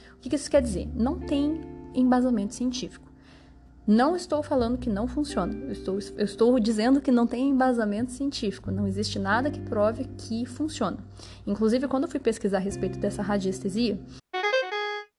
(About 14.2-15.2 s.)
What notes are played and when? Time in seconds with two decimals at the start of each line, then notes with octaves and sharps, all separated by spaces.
14.34 F#4
14.43 G#4
14.53 C5
14.62 F#4
14.72 G#4